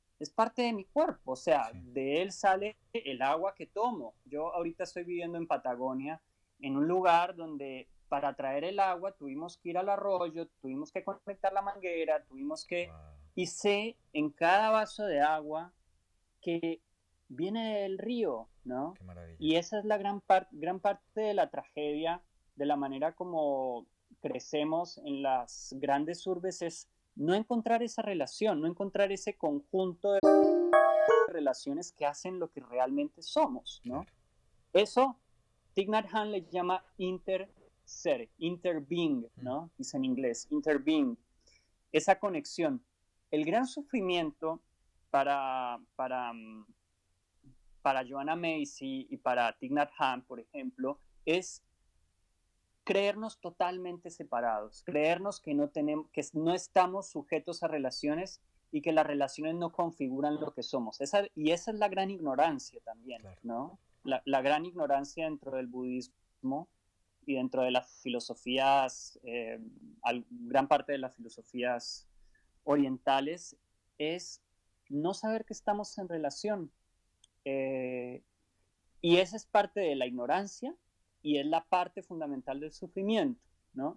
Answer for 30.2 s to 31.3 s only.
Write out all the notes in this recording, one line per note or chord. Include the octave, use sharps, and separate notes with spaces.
D#4 G4 D5 D#5 G5
F4
D#5 E5 G5 C#6 G#6
A4 A#4 C#6 F#6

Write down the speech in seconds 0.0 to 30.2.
es parte de mi cuerpo, o sea, de él sale el agua que tomo. Yo ahorita estoy viviendo en Patagonia, en un lugar donde para traer el agua tuvimos que ir al arroyo, tuvimos que conectar la manguera, tuvimos que... Y sé en cada vaso de agua que viene del río, ¿no? Qué maravilla. Y esa es la gran, gran parte de la tragedia, de la manera como crecemos en las grandes urbes, es no encontrar esa relación, no encontrar ese conjunto de